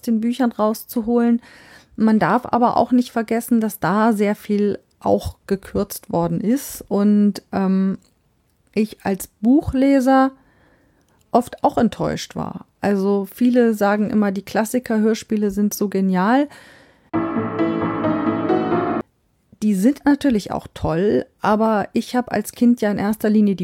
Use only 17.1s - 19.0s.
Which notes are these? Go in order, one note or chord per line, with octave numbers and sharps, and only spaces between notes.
A#1 E4
A2
E3 E4
A#1
A#1 D#4
A2 E4
E3 F#4
A#1 F4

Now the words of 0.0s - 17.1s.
den Büchern rauszuholen. Man darf aber auch nicht vergessen, dass da sehr viel auch gekürzt worden ist und ähm, ich als Buchleser oft auch enttäuscht war. Also viele sagen immer, die Klassiker-Hörspiele sind so genial.